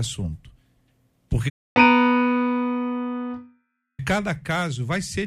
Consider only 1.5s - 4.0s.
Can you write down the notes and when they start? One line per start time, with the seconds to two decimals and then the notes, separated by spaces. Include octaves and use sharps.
1.76 B3 A#5 D7 D#7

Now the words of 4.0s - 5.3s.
cada caso vai ser